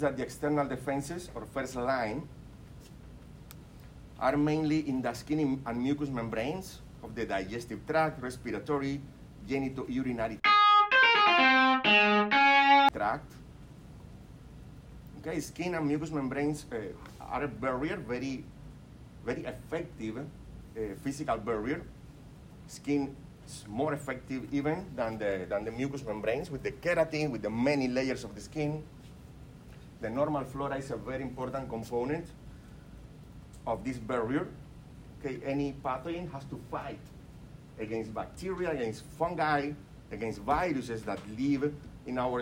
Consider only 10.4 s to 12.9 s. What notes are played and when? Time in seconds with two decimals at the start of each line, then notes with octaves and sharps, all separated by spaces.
10.45 G#4
10.93 C5
11.04 A#4
11.15 G#4
11.27 F4
11.38 C4
11.86 G#3
12.32 C#4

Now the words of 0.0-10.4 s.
that the external defenses, or first line, are mainly in the skin and mucous membranes of the digestive tract, respiratory, genitourinary